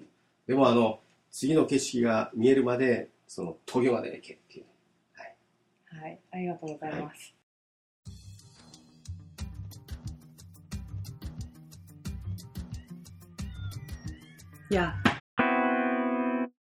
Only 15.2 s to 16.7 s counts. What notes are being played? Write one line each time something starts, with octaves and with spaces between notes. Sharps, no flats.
B3 C4 E4 F#4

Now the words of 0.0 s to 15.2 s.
うんでもあの、次の景色が見えるまで、その峠まで行けっていう。はい、ありがとうございます。いや、